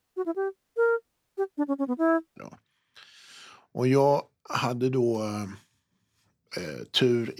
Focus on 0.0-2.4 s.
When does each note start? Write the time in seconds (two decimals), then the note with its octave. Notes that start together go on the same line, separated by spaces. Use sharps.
0.17 F#4
0.26 E4
0.36 G4
0.77 A#4
1.38 G4
1.58 D4
1.68 C#4
1.79 C#4
1.88 B3
1.98 E4